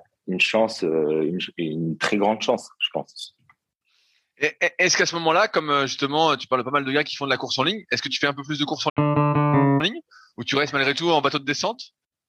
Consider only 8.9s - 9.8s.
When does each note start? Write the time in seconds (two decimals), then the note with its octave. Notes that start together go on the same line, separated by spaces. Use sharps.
8.98 D3
9.16 D3
9.35 D3
9.54 C#3